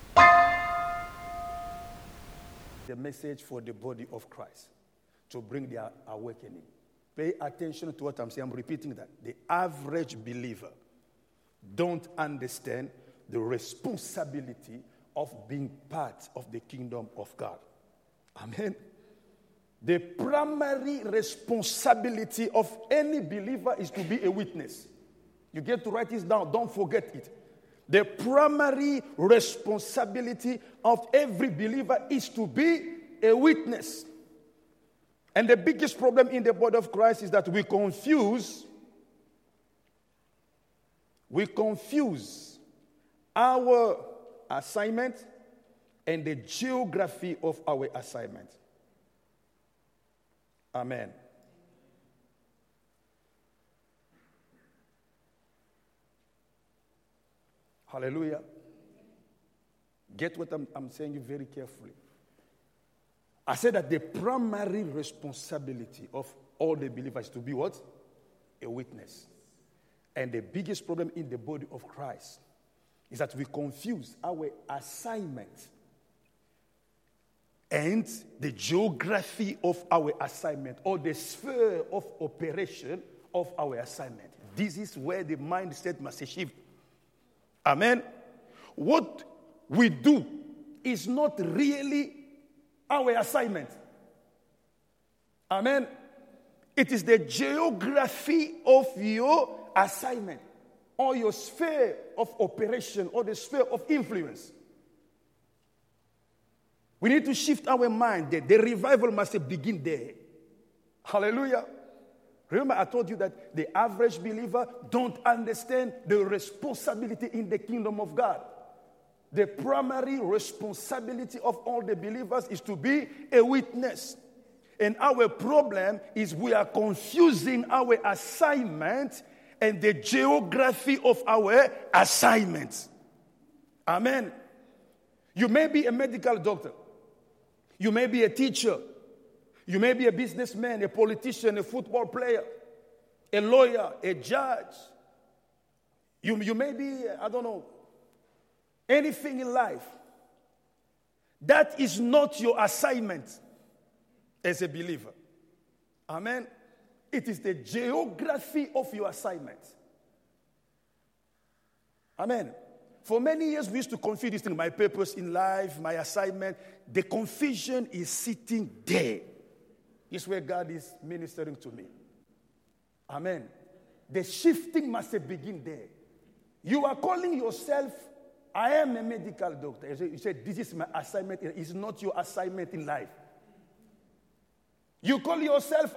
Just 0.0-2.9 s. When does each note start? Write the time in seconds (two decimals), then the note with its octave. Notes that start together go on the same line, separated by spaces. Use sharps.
0.17 F5 C6 D#6 A6 C7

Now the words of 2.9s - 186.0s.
a message for the body of Christ to bring their awakening. Pay attention to what I'm saying. I'm repeating that. The average believer don't understand the responsibility of being part of the kingdom of God. Amen. The primary responsibility of any believer is to be a witness. You get to write this down, don't forget it. The primary responsibility of every believer is to be a witness. And the biggest problem in the body of Christ is that we confuse we confuse our assignment and the geography of our assignment. Amen. Hallelujah. Get what I'm, I'm saying very carefully. I said that the primary responsibility of all the believers to be what? A witness. And the biggest problem in the body of Christ is that we confuse our assignment and the geography of our assignment or the sphere of operation of our assignment. This is where the mindset must shift. Amen. What we do is not really our assignment. Amen. It is the geography of your assignment. or your sphere of operation or the sphere of influence. We need to shift our mind there. The revival must begin there. Hallelujah. Remember, I told you that the average believer don't understand the responsibility in the kingdom of God. The primary responsibility of all the believers is to be a witness. And our problem is we are confusing our assignment and the geography of our assignment. Amen. You may be a medical doctor. You may be a teacher. You may be a businessman, a politician, a football player, a lawyer, a judge. You, you may be, I don't know, anything in life. That is not your assignment as a believer. Amen. It is the geography of your assignment. Amen. For many years, we used to confuse this thing my purpose in life, my assignment. The confusion is sitting there. Is where God is ministering to me. Amen. The shifting must begin there. You are calling yourself, I am a medical doctor. You say, This is my assignment. It's not your assignment in life. You call yourself,